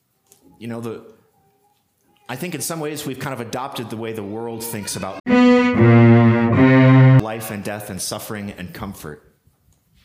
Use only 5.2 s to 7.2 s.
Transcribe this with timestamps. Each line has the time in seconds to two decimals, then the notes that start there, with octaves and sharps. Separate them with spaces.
5.30 B3
5.76 A#2
6.56 C3